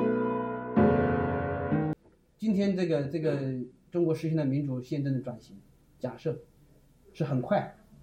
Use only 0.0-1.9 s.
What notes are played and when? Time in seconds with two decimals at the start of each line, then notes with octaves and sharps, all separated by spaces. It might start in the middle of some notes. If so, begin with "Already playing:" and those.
Already playing: B1 B2 F#3 A3 B4
0.76 F#1 E2 B2 F#3 A3
1.71 D#3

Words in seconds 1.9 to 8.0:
今天这个这个中国实行了民主宪政的转型，假设是很快，